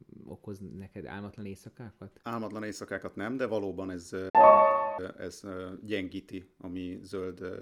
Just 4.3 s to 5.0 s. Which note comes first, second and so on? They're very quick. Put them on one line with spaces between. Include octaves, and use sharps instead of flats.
A5 C#5 D#5 C#6